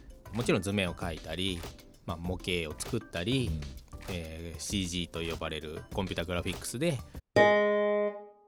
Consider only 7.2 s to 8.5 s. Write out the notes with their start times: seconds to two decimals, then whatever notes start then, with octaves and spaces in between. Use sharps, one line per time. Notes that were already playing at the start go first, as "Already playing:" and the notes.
7.36 G#3